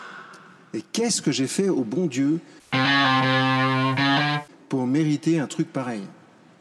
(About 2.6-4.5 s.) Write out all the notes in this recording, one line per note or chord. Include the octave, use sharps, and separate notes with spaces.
C3
C#3
C3
C3
C#3
D3